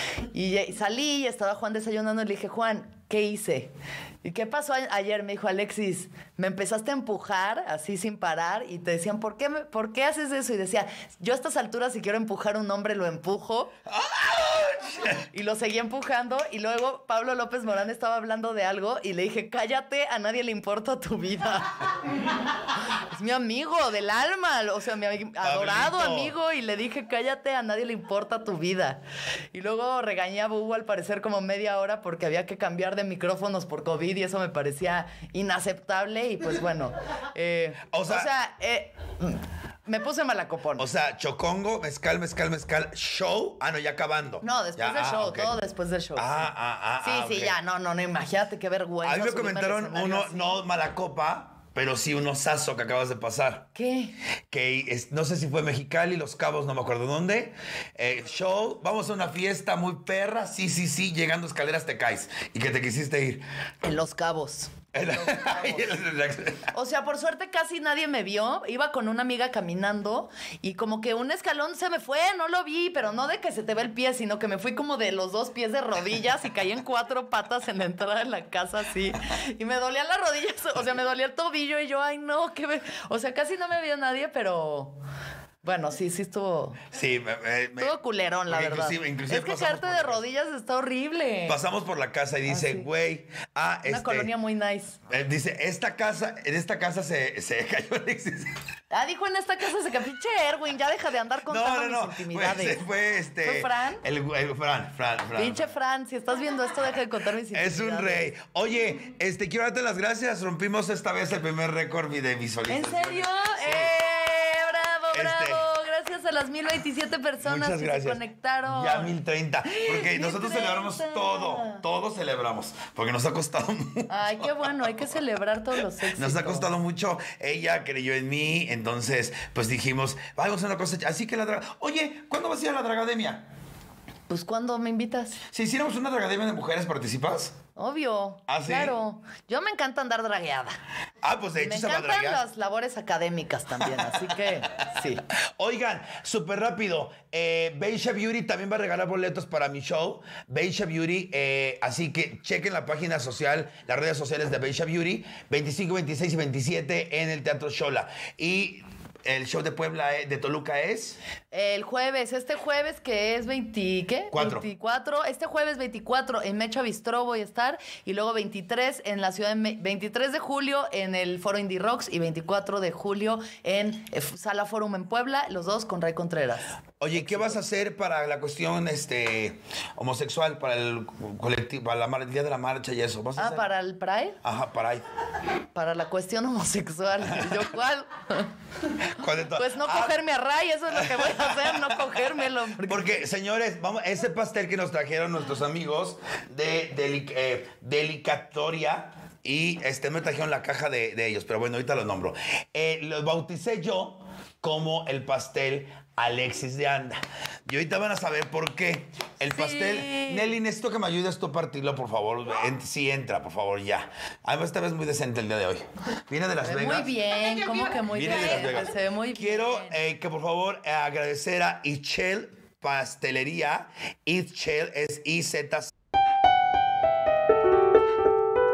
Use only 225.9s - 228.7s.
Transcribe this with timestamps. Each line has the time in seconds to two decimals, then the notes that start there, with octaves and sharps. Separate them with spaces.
226.14 G5
226.44 F#5
226.74 G5
227.03 E5
227.26 D#5
227.49 A4
227.64 F#4
227.72 G4
227.95 A4
228.18 G4
228.25 A4
228.56 B4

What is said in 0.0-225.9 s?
Y, y salí y estaba Juan desayunando y le dije, Juan, ¿qué hice? ¿Y qué pasó ayer? Me dijo Alexis, me empezaste a empujar así sin parar y te decían, ¿por qué, me- ¿por qué haces eso? Y decía, yo a estas alturas si quiero empujar a un hombre lo empujo. Y lo seguí empujando y luego Pablo López Morán estaba hablando de algo y le dije, cállate, a nadie le importa tu vida. es mi amigo del alma, o sea, mi adorado Pablito. amigo y le dije, cállate, a nadie le importa tu vida. Y luego regañé a Bubu al parecer como media hora porque había que cambiar de micrófonos por COVID y eso me parecía inaceptable y pues bueno, eh, O o sea- eh, me puse malacopón. O sea, chocongo, mezcal, mezcal, mezcal, show. Ah, no, ya acabando. No, después Ya, del ah, show, todo después del show. Ah, sí. ah, ah, Sí, ah, sí, ya, no, no, no, imagínate qué vergüenza. A mí me comentaron uno, así. no mala copa, pero sí un osazo que acabas de pasar. ¿Qué? Que es- no sé si fue Mexicali, Los Cabos, no me acuerdo dónde. Eh, show, vamos a una fiesta muy perra. Sí, sí, sí, llegando escaleras te caes. Y que te quisiste ir. En Los Cabos. O sea, por suerte casi nadie me vio. Iba con una amiga caminando y como que un escalón se me fue, no lo vi, pero no de que se te ve el pie, sino que me fui como de los dos pies de rodillas y caí en cuatro patas en la entrada de la casa así. Y me dolían las rodillas, o sea, me dolía el tobillo y yo, ay no, que me... O sea, casi no me vio nadie, pero... Bueno, sí, sí estuvo... Sí, me, Estuvo culerón, la verdad. Inclusive, inclusive es que caerte de rodillas está horrible. Pasamos por la casa y dice, sí. güey, ah, Una este, colonia muy nice. eh, dice, esta casa, en esta casa se, se cayó Alexis. Ah, dijo en esta casa se que pinche Erwin, ya deja de andar contando No, no, no. mis intimidades. fue este. ¿Fue Fran? El, el Fran, Fran, Fran. Pinche Fran, si estás viendo esto, deja de contar mis intimidades. Es un rey. Oye, este, quiero darte las gracias. Rompimos esta vez el primer récord de ¿En visualización. serio? ¡Eh! ¡Bravo, Este-! Gracias a las 1027 personas que gracias. se conectaron. Ya 1030. Porque nosotros 1030. celebramos todo. Todo celebramos. Porque nos ha costado mucho. Ay, qué bueno, hay que celebrar todos los éxitos. Nos ha costado mucho. Ella creyó en mí. Entonces, pues dijimos, vamos a una cosa. Así que la draga. Oye, ¿cuándo vas a ir a la Dragademia? Pues, ¿cuándo me invitas? Si hiciéramos una Dragademia de mujeres, ¿participas? Obvio. ¿Ah, sí? Claro. Yo me encanta andar dragueada. Ah, pues de Me hecho a encantan draguear. las labores académicas también, así que sí. Oigan, súper rápido. Eh, Beisha Beauty también va a regalar boletos para mi show. Beisha Beauty. eh, así que chequen la página social, las redes sociales de Beisha Beauty. 25, 26 y 27 en el Teatro Shola. Y el show de Puebla, eh, de Toluca es. El jueves, este jueves que es 20, ¿qué? Cuatro. 24. Este jueves 24 en Mecha Bistró voy a estar y luego 23 en la ciudad de Me- 23 de julio en el Foro Indie Rocks y 24 de julio en eh, Sala Forum en Puebla, los dos con Ray Contreras. Oye, ¿qué vas a hacer para la cuestión este, homosexual, para el colectivo, para la el día de la marcha y eso? ¿Vas a Ah, hacer? para el Pride, Ajá, para ahí. para la cuestión homosexual. ¿Y ¿Yo cuál? Pues no Ah, cogerme a Ray, eso es lo que voy a hacer, no cogérmelo. porque- Porque, señores, vamos, ese pastel que nos trajeron nuestros amigos de eh, Delicatoria y este me trajeron la caja de, de ellos, pero bueno, ahorita los nombro. Eh, los bauticé yo como el pastel Alexis de Anda. Y ahorita van a saber por qué. El Sí. pastel. Nelly, necesito que me ayudes tú a partirlo, por favor. En- sí, entra, por favor, ya. Además, esta vez muy decente el día de hoy. Viene de Las Vegas. muy bien, ¿cómo que muy Viene de Las bien? Vegas. Se ve muy Quiero bien. eh, que por favor eh, agradecer a Ichel Pastelería. Ichel es